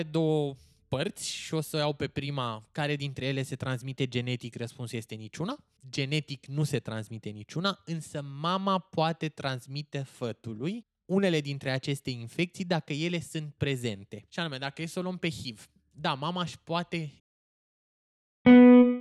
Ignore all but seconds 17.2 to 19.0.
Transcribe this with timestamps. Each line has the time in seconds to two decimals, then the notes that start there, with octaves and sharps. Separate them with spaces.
18.46 B3